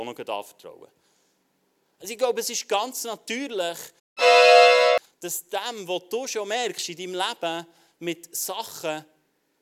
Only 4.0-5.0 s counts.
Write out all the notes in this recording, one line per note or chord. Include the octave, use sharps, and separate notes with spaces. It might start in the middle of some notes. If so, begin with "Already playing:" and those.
B4 C#5 D#5 F5 E6